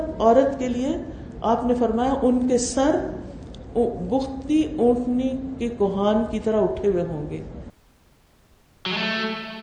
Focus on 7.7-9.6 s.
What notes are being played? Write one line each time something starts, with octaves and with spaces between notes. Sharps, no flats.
F#3
G#3
A3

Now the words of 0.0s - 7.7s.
عورت کے لیے آپ نے فرمایا ان کے سر بختی اونٹنی کے کوہان کی طرح اٹھے ہوئے ہوں گے۔